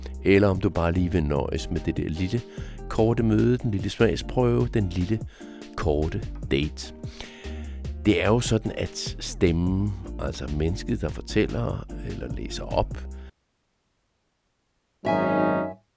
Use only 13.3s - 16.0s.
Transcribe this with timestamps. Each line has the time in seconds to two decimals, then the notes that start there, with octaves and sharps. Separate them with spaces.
15.05 G#1 F#2 F#3 C#4 D#4 E5 G#5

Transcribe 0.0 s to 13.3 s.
Eller om du bare lige vil nøjes med det der lille korte møde, den lille smagsprøve, den lille korte date. Det er jo sådan, at stemmen, altså mennesket, der fortæller eller læser op,